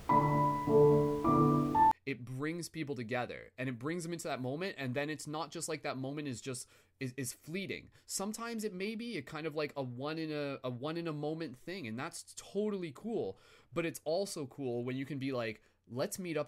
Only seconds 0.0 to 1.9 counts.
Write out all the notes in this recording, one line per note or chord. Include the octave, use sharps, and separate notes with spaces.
D3 A3 D4 B5
D3 A3 D4
D3 B3 E4 D6
A5